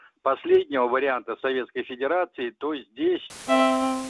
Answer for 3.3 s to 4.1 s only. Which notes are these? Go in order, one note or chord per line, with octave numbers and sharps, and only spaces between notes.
C4 E5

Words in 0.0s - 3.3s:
последнего варианта Советской Федерации, то здесь